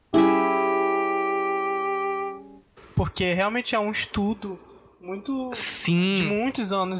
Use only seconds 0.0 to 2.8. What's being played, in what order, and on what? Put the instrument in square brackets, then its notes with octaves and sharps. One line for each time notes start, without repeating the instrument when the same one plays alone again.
[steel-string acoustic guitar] G3 C#4 G#4 [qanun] E4 E5 [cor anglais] G4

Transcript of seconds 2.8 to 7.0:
Porque realmente é um estudo muito. de Sim. muitos anos.